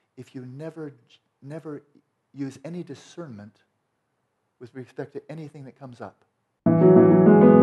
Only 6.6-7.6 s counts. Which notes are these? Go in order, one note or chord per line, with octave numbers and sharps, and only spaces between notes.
E3
F#3
E3
F#3
G#3
B3